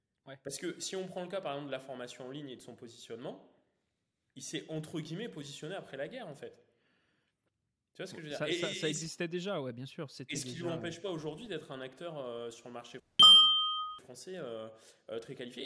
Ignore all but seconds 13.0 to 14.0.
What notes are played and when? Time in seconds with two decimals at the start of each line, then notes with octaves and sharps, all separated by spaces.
13.19 D#6 G7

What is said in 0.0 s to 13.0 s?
Parce que si on prend le cas par exemple de la formation en ligne et de son positionnement, il s'est entre guillemets positionné après la guerre en fait. Tu vois ce que je veux dire? ça, ça, existait déjà, ouais, bien sûr. Et ce qui ne lui empêche pas aujourd'hui d'être un acteur euh, sur le marché